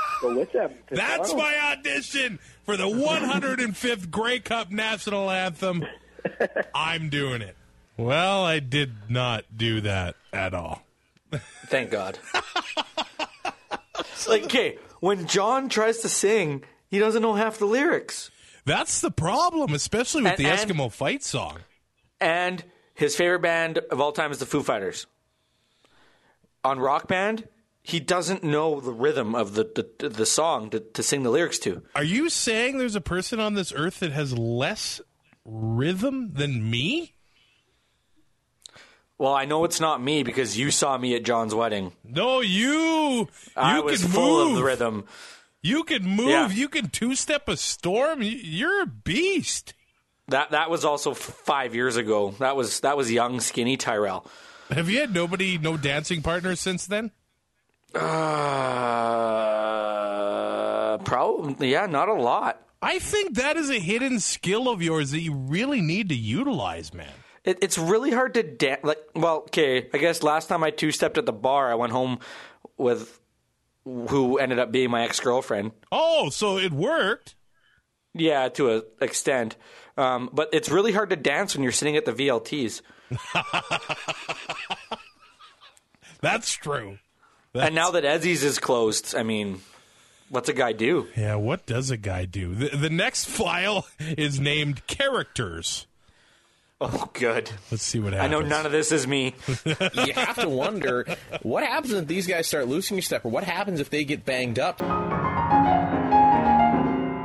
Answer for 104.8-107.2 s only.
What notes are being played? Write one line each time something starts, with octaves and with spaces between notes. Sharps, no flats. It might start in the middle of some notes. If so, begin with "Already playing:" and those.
Already playing: G#2 F3 G#3 C#4
D#6
F#1 F#2 C#3 C#6
C6
A#5
G#1 F#2 C#3 F3 G#5
F#5
F5
F2 D#3 G#3 C4
G#5
D#2 D#3 A#3 D#4 A#5
G#5
F5
C2 C3 F#3 C4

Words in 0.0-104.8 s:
go with them. to That's Toronto. my audition for the 105th Grey Cup national anthem. I'm doing it. Well, I did not do that at all. Thank God. like, okay, when John tries to sing, he doesn't know half the lyrics. That's the problem, especially with And- the and- Eskimo fight song. And his favorite band of all time is the Foo Fighters. On Rock Band, he doesn't know the rhythm of the the, the song to, to sing the lyrics to. Are you saying there's a person on this earth that has less rhythm than me? Well, I know it's not me because you saw me at John's wedding. No, you. You I was can full move. of the rhythm. You can move. Yeah. You can two step a storm. You- You're a beast. That that was also five years ago. That was that was young, skinny Tyrell. Have you had nobody, no dancing partners since then? Uh, probably yeah, not a lot. I think that is a hidden skill of yours that you really need to utilize, man. It, it's really hard to dance. Like, well, okay, I guess last time I two stepped at the bar, I went home with who ended up being my ex girlfriend. Oh, so it worked. Yeah, to an extent. Um, but it's really hard to dance when you're sitting at the VLTs. That's true. and now that Ezzy's is closed, I mean, what's a guy do? Yeah, what does a guy do? The, the next file is named characters. Oh, good. Let's see what happens. I know none of this is me. you have to wonder what happens if these guys start losing a step, or what happens if they get banged up.